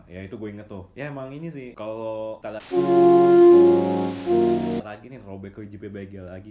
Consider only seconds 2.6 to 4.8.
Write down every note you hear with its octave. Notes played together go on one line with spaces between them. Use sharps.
C#3 F#3 C#4 F4
G#2 F#3 C#4
F#2 D#3 A#3 F4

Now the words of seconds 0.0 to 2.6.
ya itu gue inget tuh. Ya emang ini sih, kalau lihat